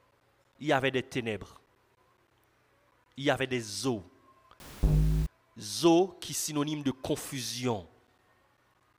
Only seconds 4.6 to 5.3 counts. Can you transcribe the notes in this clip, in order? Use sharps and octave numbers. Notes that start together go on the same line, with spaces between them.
G#1